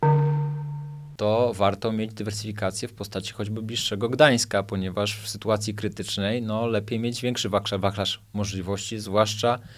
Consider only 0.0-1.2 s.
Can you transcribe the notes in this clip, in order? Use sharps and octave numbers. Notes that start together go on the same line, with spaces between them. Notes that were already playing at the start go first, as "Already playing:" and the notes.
D3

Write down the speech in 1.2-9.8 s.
to warto mieć dywersyfikację w postaci choćby bliższego Gdańska, ponieważ w sytuacji krytycznej no, lepiej mieć większy wachlarz możliwości, zwłaszcza